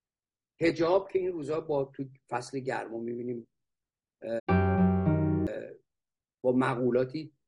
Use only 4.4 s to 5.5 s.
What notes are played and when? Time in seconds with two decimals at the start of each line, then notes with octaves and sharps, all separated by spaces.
4.48 F#2 G4
4.77 F#2
5.06 D#3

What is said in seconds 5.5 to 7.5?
با مقولاتی